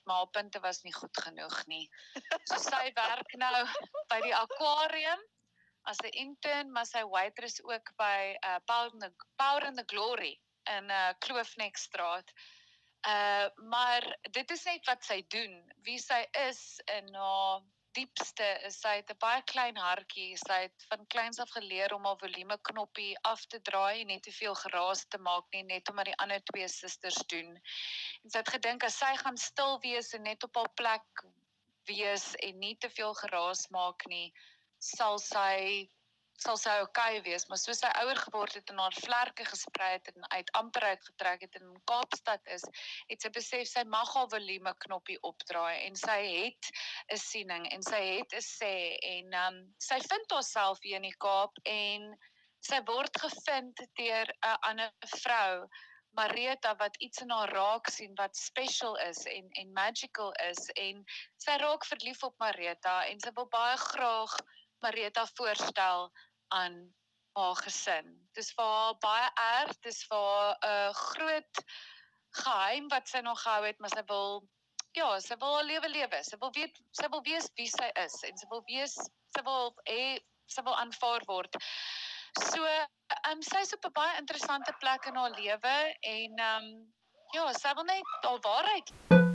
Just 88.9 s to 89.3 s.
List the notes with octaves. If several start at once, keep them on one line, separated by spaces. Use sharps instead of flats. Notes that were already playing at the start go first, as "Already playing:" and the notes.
F3 B4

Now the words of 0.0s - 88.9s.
maar haar punte was nie goed genoeg nie. So sy werk nou by die akwarium as 'n intern, maar sy waitress ook by uh Power in the Power in the Glory in uh Kloofnekstraat. Uh maar dit is net wat sy doen. Wie sy is in haar diepste is sy het 'n baie klein hartjie. Sy het van kleins af geleer om haar volume knoppie af te draai en nie te veel geraas te maak nie, net omdat die ander twee susters doen. En sy het gedink as sy gaan stil wees en net op haar plek wees en nie te veel geraas maak nie, sal sy sal sy okay wees, maar soos sy ouer geword het en haar vlerke gesprei het en uit amper uitgetrek het in Kaapstad is, het sy besef sy mag haar volume knoppie opdraai en sy het 'n siening en sy het 'n sê en um, sy vind haarself hier in die Kaap en sy word gevind deur 'n ander vrou Marita wat iets in haar raak sien wat special is en en magical is en sy raak verlief op Marita en sy wil baie graag Marita voorstel aan haar gesin. Dis vir haar baie erg, dis vir haar 'n uh, groot geheim wat sy nog gehou het, maar sy wil ja, sy wil haar lewe lewe. Sy wil weet sy wil weet wie sy is en sy wil weet sy wil hê sy wil aanvaar word. So, ehm um, sy's op 'n baie interessante plek in haar lewe en ehm um, ja, sy wil net haar waarheid